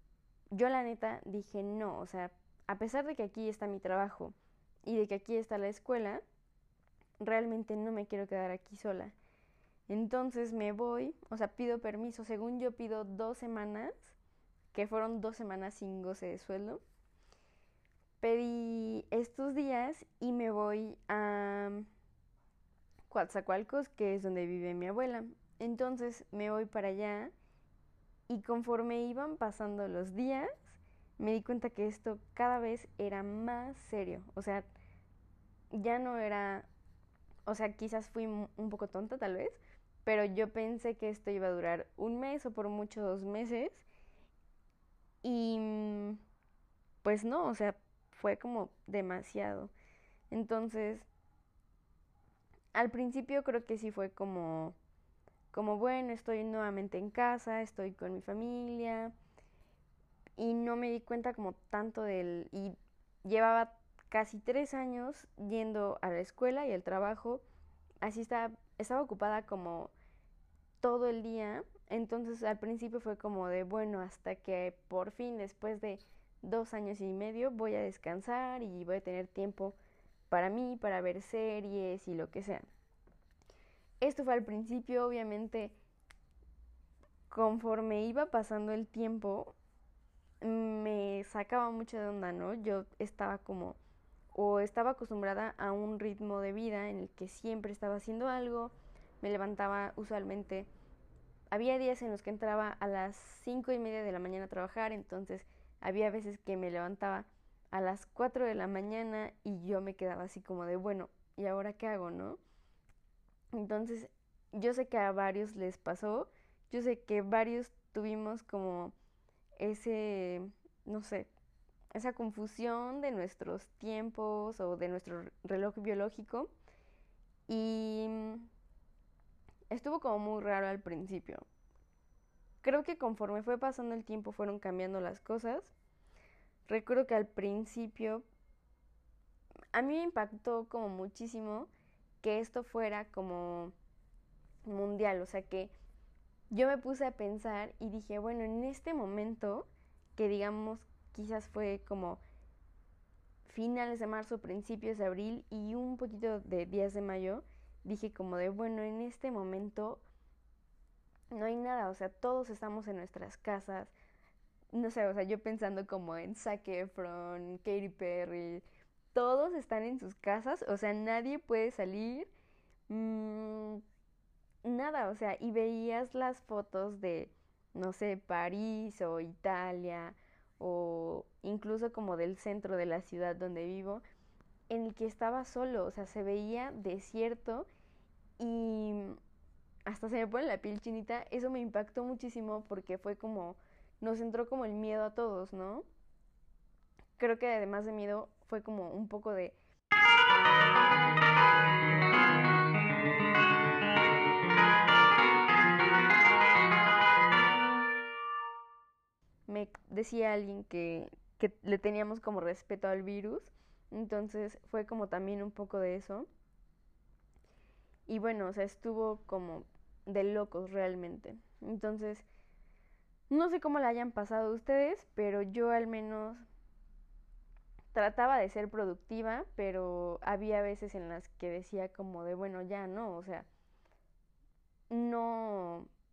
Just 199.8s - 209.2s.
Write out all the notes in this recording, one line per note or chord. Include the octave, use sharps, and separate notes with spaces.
G#4
A#4
B4
F#3 A#4 D5
D#3 B4 D#5
F#3 A#4 D5
B3 G#4 B4
D#3 G#4 B4
D#3
D#5
D#3 A#4 D5
F#3 G#4 B4
D#3
F#3
D#3
F#3 F#4
B3 F4 G#4
D#3
D#3 F#4
D#3
G#3
D3
D3
G#3
G#3 F#4
D3
D3
G#3
D3 F#4 A#4
D3
D3
F3
A#4
G#3 G#4 B4
F3
D3 A#4 D5
D3
G#4
B3 F#4 A#4
B3
F3 F4 G#4
F3
F3 F#4 A#4
B3 F#4
G#3 F4 G#4
G#3 F#4 A#4
G#3 G#4 B4
F3 F#4
G#3 F4 G#4
G#3 G#4 B4
G#3 G#4 B4
F3
B3 A#4 D5
B3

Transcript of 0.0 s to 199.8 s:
yo la neta dije no, o sea, a pesar de que aquí está mi trabajo y de que aquí está la escuela, realmente no me quiero quedar aquí sola. Entonces me voy, o sea, pido permiso, según yo pido dos semanas, que fueron dos semanas sin goce de sueldo. Pedí estos días y me voy a Coatzacoalcos, que es donde vive mi abuela. Entonces me voy para allá y conforme iban pasando los días, me di cuenta que esto cada vez era más serio. O sea, ya no era, o sea, quizás fui un poco tonta tal vez, pero yo pensé que esto iba a durar un mes o por mucho dos meses. Y pues no, o sea, fue como demasiado. Entonces, al principio creo que sí fue como, como bueno, estoy nuevamente en casa, estoy con mi familia y no me di cuenta como tanto del... y llevaba casi tres años yendo a la escuela y al trabajo, así estaba, estaba ocupada como todo el día, entonces al principio fue como de bueno, hasta que por fin después de dos años y medio voy a descansar y voy a tener tiempo para mí, para ver series y lo que sea. Esto fue al principio, obviamente, conforme iba pasando el tiempo, me sacaba mucho de onda, ¿no? Yo estaba como, o estaba acostumbrada a un ritmo de vida en el que siempre estaba haciendo algo, me levantaba usualmente, había días en los que entraba a las cinco y media de la mañana a trabajar, entonces había veces que me levantaba a las 4 de la mañana y yo me quedaba así como de, bueno, ¿y ahora qué hago, no? Entonces, yo sé que a varios les pasó, yo sé que varios tuvimos como ese, no sé, esa confusión de nuestros tiempos o de nuestro reloj biológico y estuvo como muy raro al principio. creo que conforme fue pasando el tiempo fueron cambiando las cosas. Recuerdo que al principio a mí me impactó como muchísimo que esto fuera como mundial, o sea que yo me puse a pensar y dije, bueno, en este momento, que digamos quizás fue como finales de marzo, principios de abril y un poquito de días de mayo, dije como de, bueno, en este momento no hay nada, o sea, todos estamos en nuestras casas, no sé, o sea, yo pensando como en Zac Efron, Katy Perry, todos están en sus casas, o sea, nadie puede salir, mm, nada, o sea, y veías las fotos de, no sé, París o Italia, o incluso como del centro de la ciudad donde vivo, en el que estaba solo, o sea, se veía desierto y hasta se me pone la piel chinita, eso me impactó muchísimo porque fue como, nos entró como el miedo a todos, ¿no? Creo que además de miedo fue como un poco de,